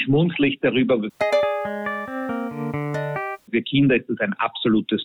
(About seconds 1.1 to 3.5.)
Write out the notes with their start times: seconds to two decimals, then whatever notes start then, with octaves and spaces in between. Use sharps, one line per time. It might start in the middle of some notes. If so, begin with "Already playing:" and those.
1.21 G#4 D#5
1.32 D5
1.43 G#4
1.65 G#3
1.86 D5
2.08 C4
2.29 A#3
2.51 D3
2.74 D3
2.94 D4 D#5
3.16 G4